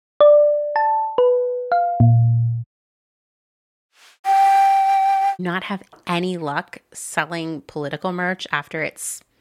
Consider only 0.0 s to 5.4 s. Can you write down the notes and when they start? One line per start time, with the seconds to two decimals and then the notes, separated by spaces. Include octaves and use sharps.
0.20 D5
0.76 A5
1.18 B4
1.72 F5
2.00 A#2
4.26 G5